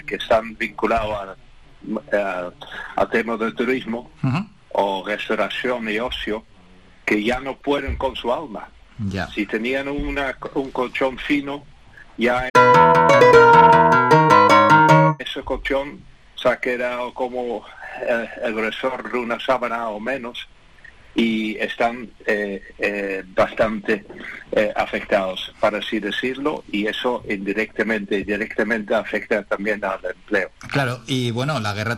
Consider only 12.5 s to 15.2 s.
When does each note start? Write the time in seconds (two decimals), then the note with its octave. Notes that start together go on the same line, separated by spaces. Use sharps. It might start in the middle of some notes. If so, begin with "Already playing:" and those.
12.55 B2 B4
12.74 E2
12.95 E2
13.09 B2 C#5
13.21 B4
13.33 B2 A#4
13.53 E2
13.72 E2
13.92 B2
14.11 D#3 A#4
14.30 G#2 B4
14.49 G#2 C#5
14.70 D#3
14.89 D#3 C#5